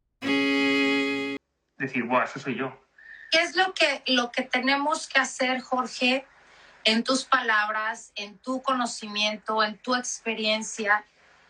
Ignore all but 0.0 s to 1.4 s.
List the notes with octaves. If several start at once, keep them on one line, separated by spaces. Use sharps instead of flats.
C#4 G#4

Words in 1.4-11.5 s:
Decir, guau, eso soy yo. ¿Qué es lo que, lo que tenemos que hacer, Jorge, en tus palabras, en tu conocimiento, en tu experiencia,